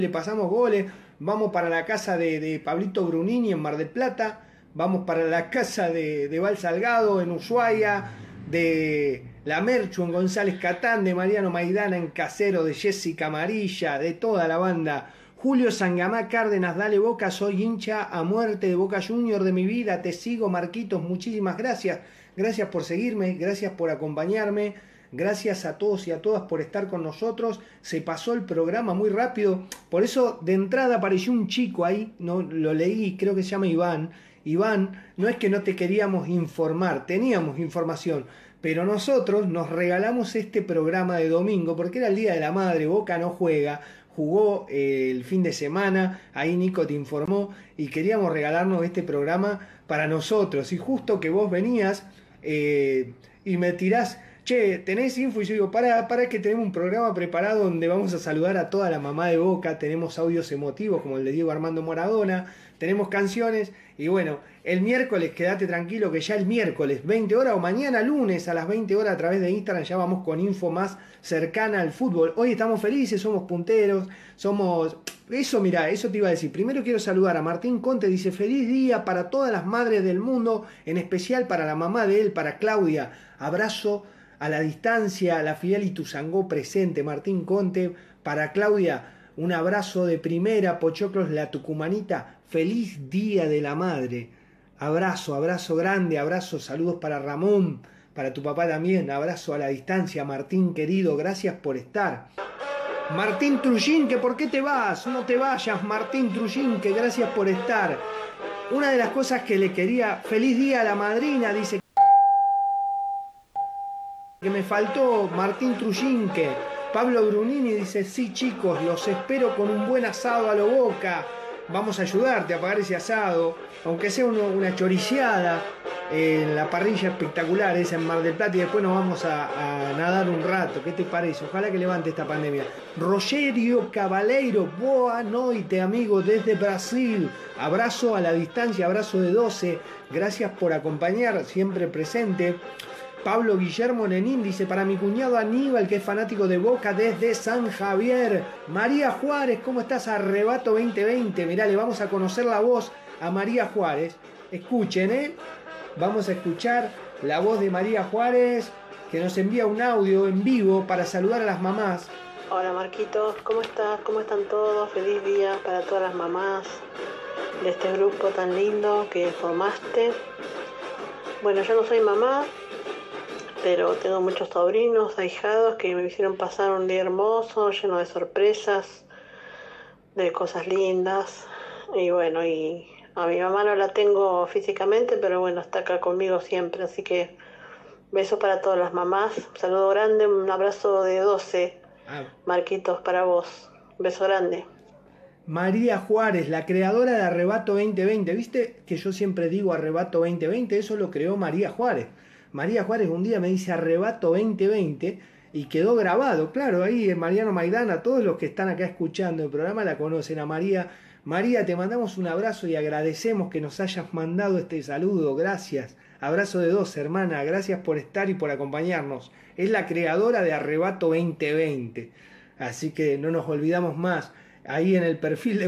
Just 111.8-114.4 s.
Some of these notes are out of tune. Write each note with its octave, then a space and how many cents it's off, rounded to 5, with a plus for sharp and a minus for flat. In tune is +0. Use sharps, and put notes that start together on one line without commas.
G5 +25
G5 +30